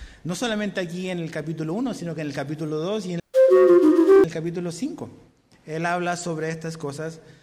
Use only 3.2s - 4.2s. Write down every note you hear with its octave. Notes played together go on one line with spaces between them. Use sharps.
C5
F#4
F4
D#4
E4
G4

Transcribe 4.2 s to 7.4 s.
el capítulo 5. Él habla sobre estas cosas